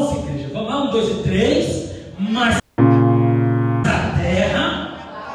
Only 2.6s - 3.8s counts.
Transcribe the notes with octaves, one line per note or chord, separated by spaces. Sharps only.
A#2 C#3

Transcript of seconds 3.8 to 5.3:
a terra.